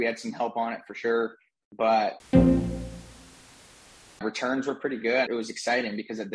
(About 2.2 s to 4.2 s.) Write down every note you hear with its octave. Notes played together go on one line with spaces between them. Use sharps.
A#1 A#2 F3 C4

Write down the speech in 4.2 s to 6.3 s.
returns were pretty good. It was exciting because